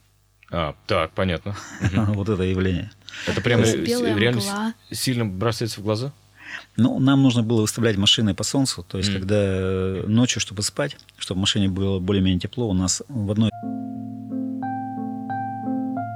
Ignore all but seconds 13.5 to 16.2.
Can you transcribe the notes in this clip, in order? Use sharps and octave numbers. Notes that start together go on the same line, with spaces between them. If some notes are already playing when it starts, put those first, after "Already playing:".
Already playing: A2 F5
A3 C4
A2
A3 C4
A2 G5
A3 C4
A2 G5
A3 C4
A2 F5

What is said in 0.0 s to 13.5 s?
А, так, понятно. Вот это явление. Это прямо реально сильно бросается в глаза? Ну, нам нужно было выставлять машины по солнцу, то есть, Мгм. когда э, ночью, чтобы спать, чтобы в машине было более-менее тепло, у нас в одной